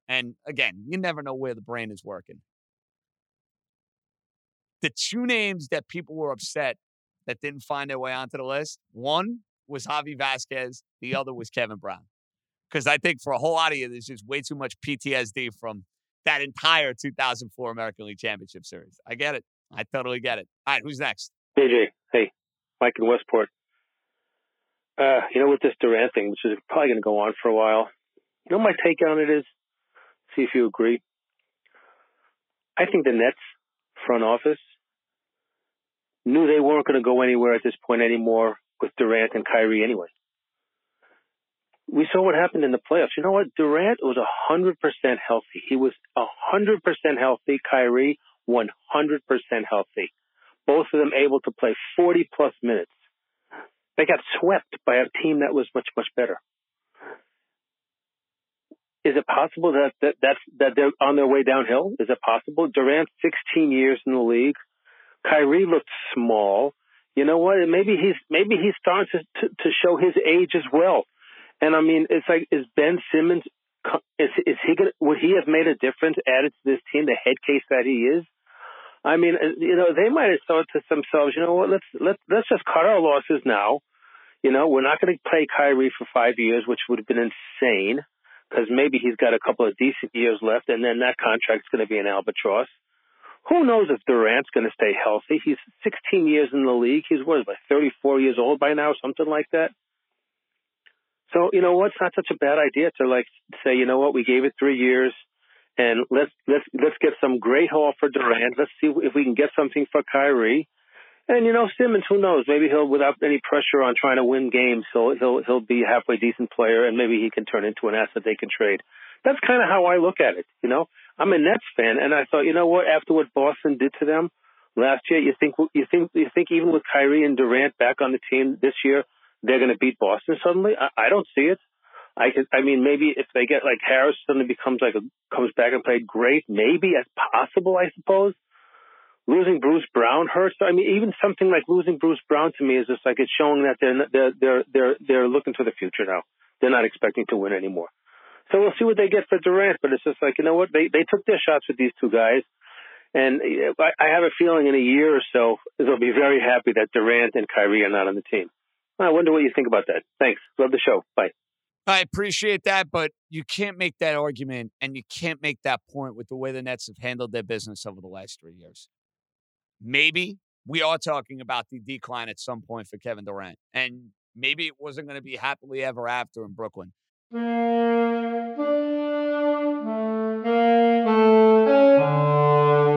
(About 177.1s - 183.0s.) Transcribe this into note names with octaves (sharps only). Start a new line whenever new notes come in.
A#3
D4
A3
A#3
A3
C#4
D3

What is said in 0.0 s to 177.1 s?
And again, you never know where the brain is working. The two names that people were upset that didn't find their way onto the list one was Javi Vazquez, the other was Kevin Brown. Because I think for a whole lot of you, there's just way too much PTSD from that entire 2004 American League Championship Series. I get it. I totally get it. All right, who's next? JJ, hey, Mike in Westport. Uh, you know, with this Durant thing, which is probably going to go on for a while, you know, my take on it is, see if you agree. I think the Nets front office knew they weren't going to go anywhere at this point anymore with Durant and Kyrie anyway. We saw what happened in the playoffs. You know what? Durant was 100% healthy. He was 100% healthy. Kyrie, 100% healthy. Both of them able to play 40 plus minutes. They got swept by a team that was much, much better. Is it possible that, that that's that they're on their way downhill? Is it possible? Durant, 16 years in the league. Kyrie looked small. You know what? Maybe he's maybe he's starting to, to, to show his age as well. And I mean, it's like is Ben Simmons is is he gonna would he have made a difference added to this team the head case that he is? I mean, uh, you know, they might have thought to themselves, you know what? Let's let's let's just cut our losses now. You know, we're not going to play Kyrie for five years, which would have been insane because maybe he's got a couple of decent years left, and then that contract's going to be an albatross. Who knows if Durant's going to stay healthy? He's 16 years in the league. He's what, like 34 years old by now, something like that. So you know what? It's not such a bad idea to like say, you know what? We gave it three years, and let's let's let's get some great haul for Durant. Let's see if we can get something for Kyrie. And you know Simmons, who knows? Maybe he'll, without any pressure on trying to win games, he'll he'll he'll be a halfway decent player, and maybe he can turn into an asset they can trade. That's kind of how I look at it. You know, I'm a Nets fan, and I thought, you know what? After what Boston did to them last year, you think you think you think even with Kyrie and Durant back on the team this year, they're going to beat Boston suddenly? I, I don't see it. I could, I mean, maybe if they get like Harris suddenly becomes like a, comes back and played great, maybe as possible, I suppose. Losing Bruce Brown hurts. I mean, even something like losing Bruce Brown to me is just like it's showing that they're they're they're they're they're looking to the future now. They're not expecting to win anymore. So we'll see what they get for Durant. But it's just like you know what they they took their shots with these two guys, and I, I have a feeling in a year or so they'll be very happy that Durant and Kyrie are not on the team. I wonder what you think about that. Thanks. Love the show. Bye. I appreciate that, but you can't make that argument and you can't make that point with the way the Nets have handled their business over the last three years. Maybe we are talking about the decline at some point for Kevin Durant. And maybe it wasn't going to be happily ever after in Brooklyn,